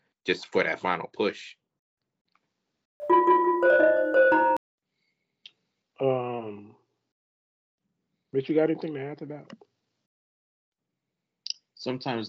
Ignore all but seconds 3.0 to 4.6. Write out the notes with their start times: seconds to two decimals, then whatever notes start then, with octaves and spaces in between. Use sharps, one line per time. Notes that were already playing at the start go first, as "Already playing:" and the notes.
Already playing: D5
3.10 F4
3.27 F4
3.44 F4
3.63 C5
3.70 D5
3.79 D#4 D#5
3.97 C5
4.14 C5
4.32 D#4 A#5